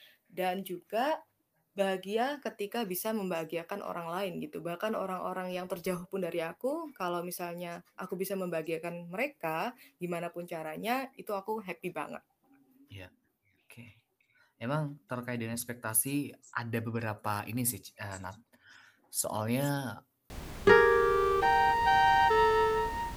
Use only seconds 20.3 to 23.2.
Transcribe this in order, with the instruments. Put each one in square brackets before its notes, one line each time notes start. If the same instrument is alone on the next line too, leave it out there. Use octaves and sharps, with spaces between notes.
[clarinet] G4 [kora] G#4 A#4
[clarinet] G5 [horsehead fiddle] A#5
[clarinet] G5
A4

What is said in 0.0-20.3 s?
dan juga bahagia ketika bisa membahagiakan orang lain gitu. Bahkan orang-orang yang terjauh pun dari aku, kalau misalnya aku bisa membahagiakan mereka, gimana pun caranya, itu aku happy banget. Iya, oke. Okay. Emang terkait dengan ekspektasi ada beberapa ini sih, uh, Nat. Soalnya